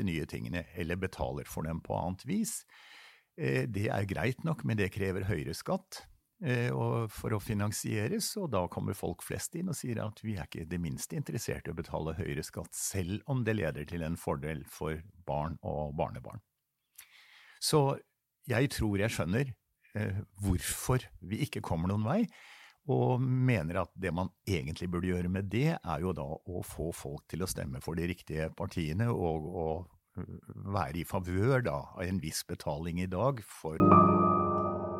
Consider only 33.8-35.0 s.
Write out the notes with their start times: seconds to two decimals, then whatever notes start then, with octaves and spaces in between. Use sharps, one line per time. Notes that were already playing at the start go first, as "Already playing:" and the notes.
Already playing: G2 D3 F3 D#6
33.92 D6